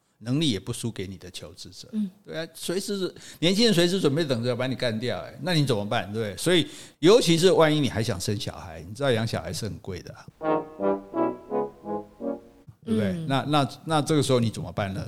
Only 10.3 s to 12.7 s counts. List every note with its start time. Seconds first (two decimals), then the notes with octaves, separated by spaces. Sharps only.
10.42 A#1 G#2 D#3
10.78 G2 E3 G3
11.13 B1 B2 G3 C#4 E4
11.48 C#2 C#3 G#3 B3
11.83 G#2 E3 G#3
12.19 A#2 G3 C#4